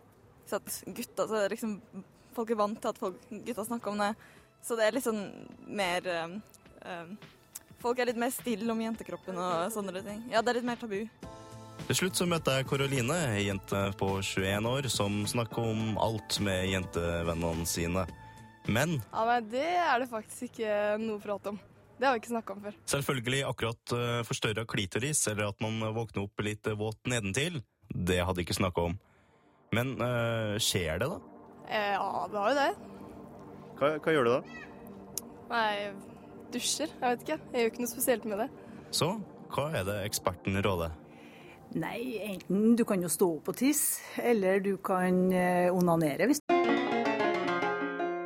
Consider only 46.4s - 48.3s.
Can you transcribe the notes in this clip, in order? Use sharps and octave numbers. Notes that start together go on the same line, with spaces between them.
C4 F4
A#3
C#4
B3
A#3 G#4
A3 C#4
G#3 F4
F#3
F3 C#4
F3 G#4
C#4
F4